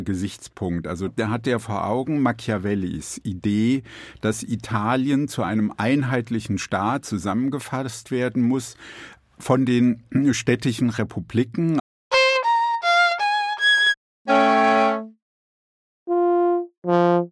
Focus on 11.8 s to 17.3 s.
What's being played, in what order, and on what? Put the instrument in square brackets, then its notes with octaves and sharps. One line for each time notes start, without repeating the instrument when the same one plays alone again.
[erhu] C5
A#5
F5
G#5
G#6
[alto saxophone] A3 [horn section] C#4 [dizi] G5
[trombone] F4
F3